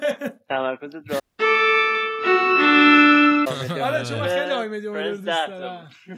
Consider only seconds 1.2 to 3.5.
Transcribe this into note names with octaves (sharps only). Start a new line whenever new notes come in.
A4 D6
F#4 E6
D4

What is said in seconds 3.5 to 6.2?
آره چون خیلی حامد دوست دارم.